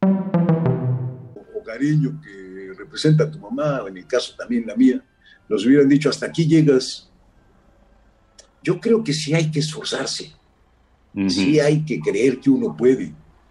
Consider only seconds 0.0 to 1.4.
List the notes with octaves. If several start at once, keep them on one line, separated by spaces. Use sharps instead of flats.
G3
F3
F3
E3
C3
B2
A2